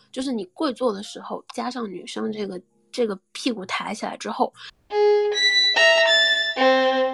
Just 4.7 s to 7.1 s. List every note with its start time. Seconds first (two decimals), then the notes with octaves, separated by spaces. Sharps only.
4.91 G#4
5.34 B6
5.75 E5 A#5
6.08 A6
6.57 C4